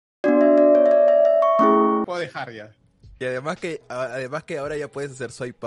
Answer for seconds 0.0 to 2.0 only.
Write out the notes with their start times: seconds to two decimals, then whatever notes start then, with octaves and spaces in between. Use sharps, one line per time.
0.24 B3 D4 F#4 D5
0.41 E5
0.58 D5
0.75 C#5
0.86 E5
0.91 D5
1.08 E5
1.25 E5
1.42 C#6
1.59 A3 C#4 E4 G#4 C#6